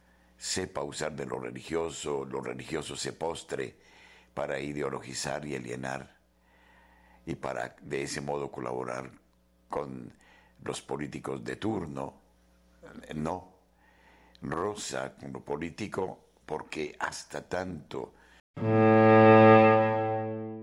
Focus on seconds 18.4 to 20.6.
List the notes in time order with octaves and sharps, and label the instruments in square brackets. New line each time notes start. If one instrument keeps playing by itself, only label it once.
[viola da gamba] A2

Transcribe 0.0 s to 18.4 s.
sepa usar de lo religioso, lo religioso se postre para ideologizar y alienar y para de ese modo colaborar con los políticos de turno. No, rosa con lo político porque hasta tanto